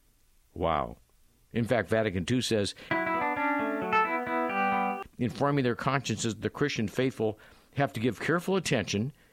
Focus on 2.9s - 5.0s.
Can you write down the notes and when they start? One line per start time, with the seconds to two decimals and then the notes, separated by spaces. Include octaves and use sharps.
2.91 F#3 E4
3.06 E4
3.14 B3
3.21 D4
3.36 C#4 D4
3.59 A3
3.82 F#3
3.93 A4
4.04 B3 E4
4.27 B3 E4
4.49 G3 G4
4.72 B3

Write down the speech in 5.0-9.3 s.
informing their consciences, the Christian faithful have to give careful attention